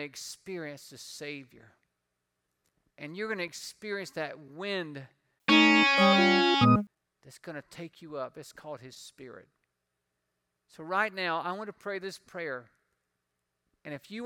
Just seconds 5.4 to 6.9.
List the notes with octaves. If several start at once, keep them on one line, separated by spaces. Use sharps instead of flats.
A3 C#4 D#4
G3 C#5 D#6
F4
A#2 G#3 B3 D#6